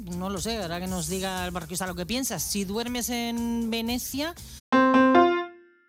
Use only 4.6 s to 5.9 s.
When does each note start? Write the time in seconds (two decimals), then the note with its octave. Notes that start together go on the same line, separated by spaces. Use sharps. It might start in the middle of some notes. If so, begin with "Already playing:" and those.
4.72 C4
4.94 C4
5.15 F4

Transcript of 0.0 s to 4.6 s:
No lo sé, ahora que nos diga el barquista lo que piensas. Si duermes en Venecia,